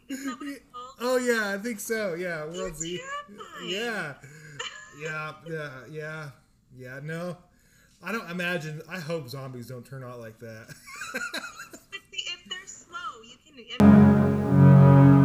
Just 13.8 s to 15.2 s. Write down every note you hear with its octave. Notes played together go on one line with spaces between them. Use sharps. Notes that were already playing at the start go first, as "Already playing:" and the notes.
Already playing: F#2 C#3 G#3
F#2 C#3